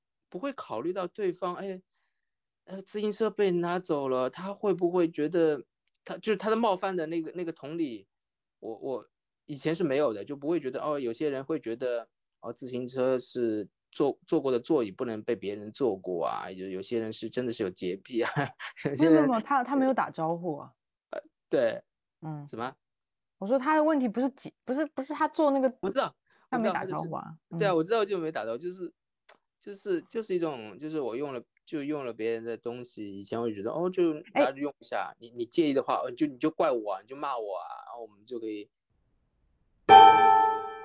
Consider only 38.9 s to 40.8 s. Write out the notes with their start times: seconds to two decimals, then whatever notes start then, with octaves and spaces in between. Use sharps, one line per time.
39.89 A4 G5 A5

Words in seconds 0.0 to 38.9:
不会考虑到对方，哎，呃，自行车被拿走了，他会不会觉得他就是他的冒犯的那个那个同理，我我以前是没有的，就不会觉得哦，有些人会觉得哦，自行车是。坐坐过的座椅不能被别人坐过啊！有有些人是真的是有洁癖啊。没有没有，他他没有打招呼啊。呃，对，嗯，什么？我说他的问题不是不是不是他坐那个，我知道，他没打招呼啊。对啊，我知道就没打招呼，就是就是就是一种，就是我用了就用了别人的东西，以前我就觉得哦，就大家用一下，你你介意的话，就你就怪我，啊你就骂我啊，然后我们就可以